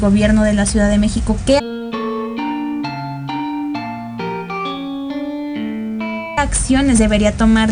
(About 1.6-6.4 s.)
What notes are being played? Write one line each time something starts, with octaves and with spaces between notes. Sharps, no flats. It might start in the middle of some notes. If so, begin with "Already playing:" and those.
Already playing: A#3
A#3 A4 C#5
D4 G5 A#5
C#3 F5 A5
D4 G5 A#5
A#2 F5 A5
F3 G4 A#4
G4
C#4
D4
A2
E4